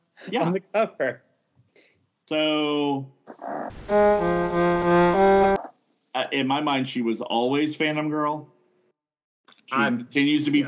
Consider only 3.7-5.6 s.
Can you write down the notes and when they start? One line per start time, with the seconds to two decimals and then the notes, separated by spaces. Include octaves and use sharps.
3.90 G#3
4.22 F3
4.54 F3
4.85 F3
5.17 G3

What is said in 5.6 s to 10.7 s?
uh, in my mind, she was always Phantom Girl. She I'm- continues to be yeah.